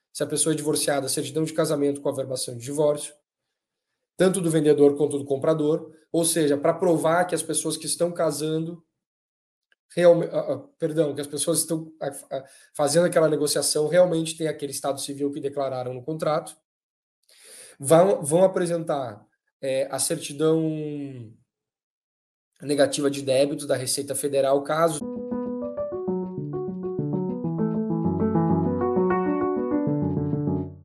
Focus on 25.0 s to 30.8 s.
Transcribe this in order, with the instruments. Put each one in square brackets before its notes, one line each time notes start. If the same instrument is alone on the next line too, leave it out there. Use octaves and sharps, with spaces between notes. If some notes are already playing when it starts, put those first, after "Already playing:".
[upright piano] B3
B3
B3
B3
D5
D5
F#4
F#3
F#4
D3
F#4
F#3
F#4
D3
F#3
B3
E3
A3
A3
E3
F#2
A3
E3
F#2
B3
F#4
F#3
F#4
D4
F#4
B3
D4
D3
F#2
D3
D3
F#2